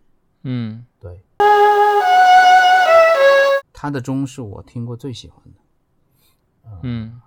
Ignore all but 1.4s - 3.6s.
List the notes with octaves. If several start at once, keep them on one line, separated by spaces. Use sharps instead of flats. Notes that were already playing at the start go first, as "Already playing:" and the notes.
Already playing: G#4
F#5
E5
C#5